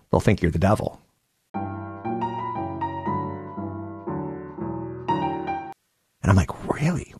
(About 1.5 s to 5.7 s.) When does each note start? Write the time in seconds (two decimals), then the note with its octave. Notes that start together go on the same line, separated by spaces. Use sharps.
1.54 G2 E3 G5
2.04 A#2 F#3 G5
2.21 A#5
2.39 B5
2.55 F#2 C#3 E3 G5
2.81 A#5
3.06 G2 D3 F#3 B5
3.57 G2 E3
4.07 E2 D3 F#3
4.58 E2 B2 F#3
5.08 E2 D3 F#3 A#5
5.22 G5
5.47 G5